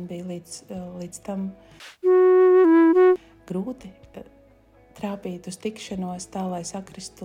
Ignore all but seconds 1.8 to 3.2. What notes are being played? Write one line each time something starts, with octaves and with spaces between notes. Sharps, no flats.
F#4
E4
F#4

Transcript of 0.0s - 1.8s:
bija līdz, līdz tam